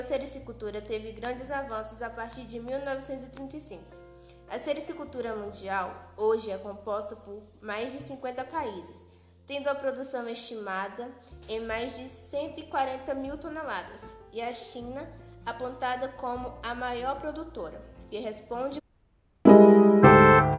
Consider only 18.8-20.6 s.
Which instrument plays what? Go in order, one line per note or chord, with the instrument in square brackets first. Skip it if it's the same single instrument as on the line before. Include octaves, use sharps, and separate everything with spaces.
[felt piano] G3 G#3 [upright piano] E4 A#4 D#5
[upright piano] D2 G#2 G4 [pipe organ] A4 C5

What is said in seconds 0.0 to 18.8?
sericicultura teve grandes avanços a partir de 1935. A sericicultura mundial hoje é composta por mais de 50 países tendo a produção estimada em mais de 140 mil toneladas, e a China apontada como a maior produtora, que responde